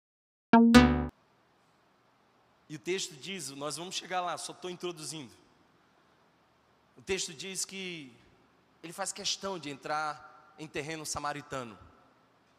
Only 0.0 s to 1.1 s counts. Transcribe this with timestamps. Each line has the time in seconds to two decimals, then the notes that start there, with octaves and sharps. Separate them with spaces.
0.53 A#3
0.74 D2 B3